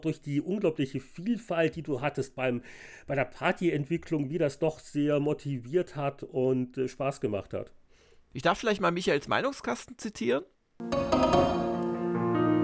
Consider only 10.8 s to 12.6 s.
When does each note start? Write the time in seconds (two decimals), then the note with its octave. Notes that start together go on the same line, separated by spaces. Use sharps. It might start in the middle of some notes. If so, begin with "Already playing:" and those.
Already playing: F3 A#3
10.92 A#3 C#4
11.12 F3 C4 D#4
11.23 D#4
11.33 F3 C#4 F4
11.53 A#3
11.74 F3
11.94 F3
12.15 A#2
12.35 D#4